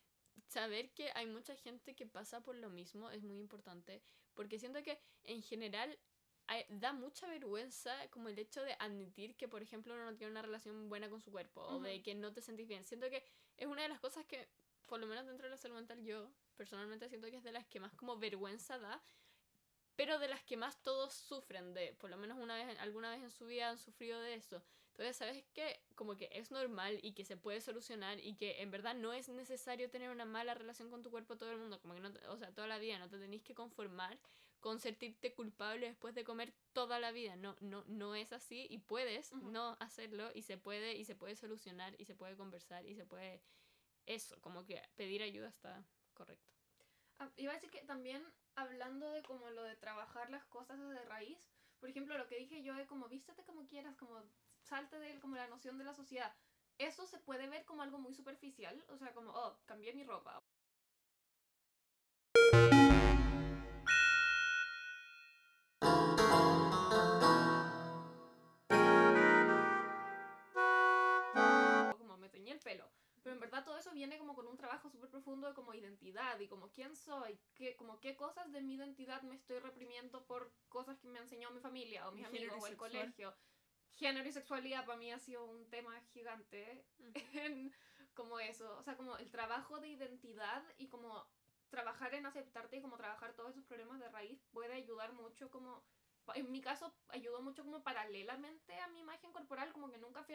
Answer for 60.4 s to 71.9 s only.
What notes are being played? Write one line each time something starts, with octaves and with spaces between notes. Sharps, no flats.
A#4
A#2
C#4
G#1
F6 F#6 A#6 D#7 E7
D2 C#3 E3 F4
A3 C#4 G#4 A#4
F#2 C#3 E3 F5 C6
F#3
F3 A3
B2 E3 C#4 D#4 F#4
A#1 G#3 C#4 A#4 G5 G#5
D#4 A#4 B4
G4
F#4 B4
A3 B3 C#4 F#5 G5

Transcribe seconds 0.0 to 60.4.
saber que hay mucha gente que pasa por lo mismo es muy importante, porque siento que en general hay- da mucha vergüenza como el hecho de admitir que, por ejemplo, uno no tiene una relación buena con su cuerpo o de que no te sentís bien. Siento que es una de las cosas que, por lo menos dentro de la salud mental, yo personalmente siento que es de las que más como vergüenza da, pero de las que más todos sufren de, por lo menos una vez, alguna vez en su vida han sufrido de eso. Entonces, ¿sabes que Como que es normal y que se puede solucionar y que en verdad no es necesario tener una mala relación con tu cuerpo todo el mundo, como que no, o sea, toda la vida, no te tenéis que conformar con sentirte culpable después de comer toda la vida. No, no, no es así y puedes Ujú. no hacerlo y se puede y se puede solucionar y se puede conversar y se puede eso, como que pedir ayuda está correcto. Ah, iba a decir que también hablando de como lo de trabajar las cosas desde raíz, por ejemplo, lo que dije yo de como vístete como quieras, como salte de como la noción de la sociedad. Eso se puede ver como algo muy superficial, o sea, como, oh, cambié mi ropa,